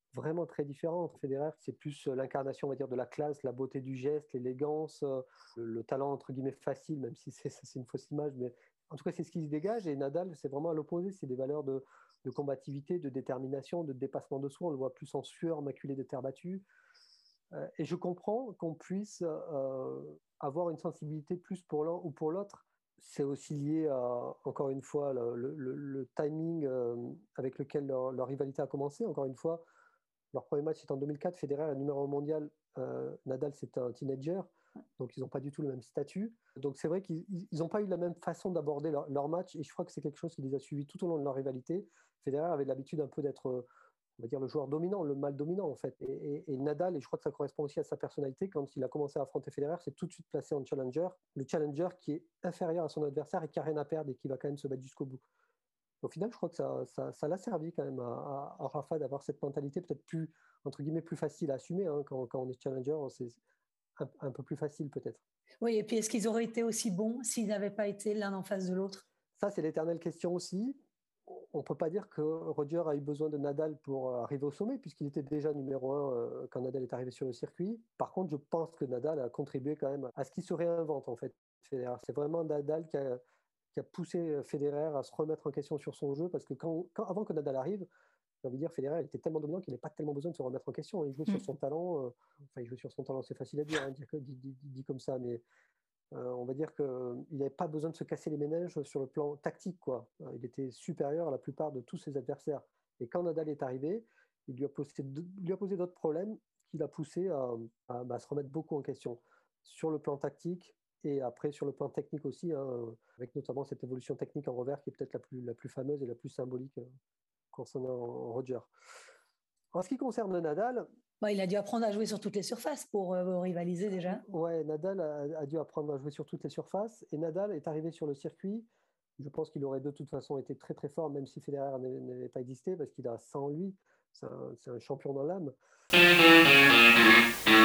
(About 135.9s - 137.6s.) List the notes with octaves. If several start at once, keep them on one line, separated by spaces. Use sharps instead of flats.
F3
E3
C#3
A#2
A#2
A2
A#2
A2